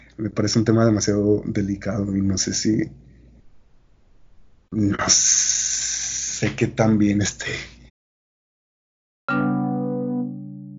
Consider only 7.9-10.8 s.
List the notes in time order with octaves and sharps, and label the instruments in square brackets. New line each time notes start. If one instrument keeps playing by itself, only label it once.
[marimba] C#3 G3 D4 [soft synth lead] B3